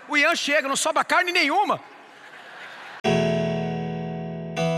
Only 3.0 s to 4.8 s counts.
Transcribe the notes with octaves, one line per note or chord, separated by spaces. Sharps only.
E2 B2 F#3 A3
E3 B3